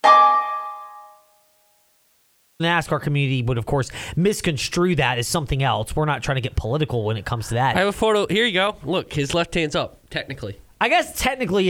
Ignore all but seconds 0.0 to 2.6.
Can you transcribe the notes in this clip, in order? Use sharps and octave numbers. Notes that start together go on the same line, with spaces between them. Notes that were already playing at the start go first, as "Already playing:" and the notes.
D#5 G#5 C6 D6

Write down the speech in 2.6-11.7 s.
the NASCAR community would, of course, misconstrue that as something else. We're not trying to get political when it comes to that. I have a photo. Here you go. Look, his left hand's up. Technically. I guess technically